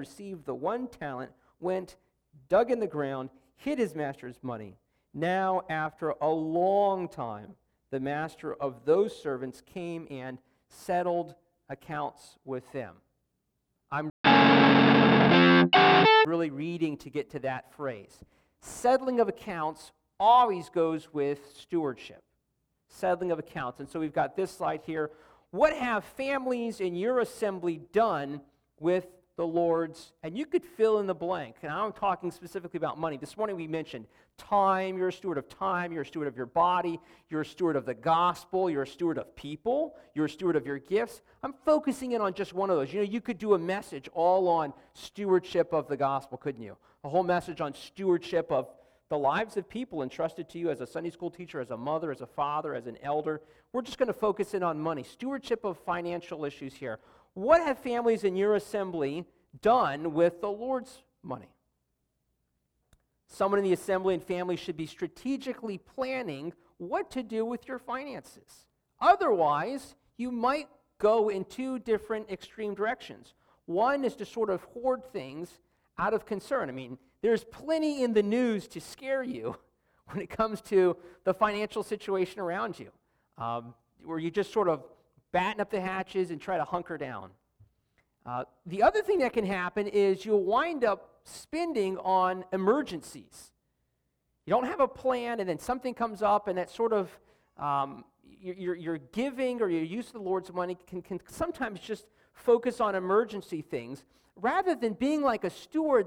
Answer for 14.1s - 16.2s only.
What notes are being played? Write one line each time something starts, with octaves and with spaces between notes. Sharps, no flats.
F#2 C#3 A3 A#3 C#4 G#5
F3 C4
F2 D3 G4 F#5
A4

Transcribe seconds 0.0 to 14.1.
received the one talent went dug in the ground, hid his master's money. Now, after a long time, the master of those servants came and settled accounts with them. I'm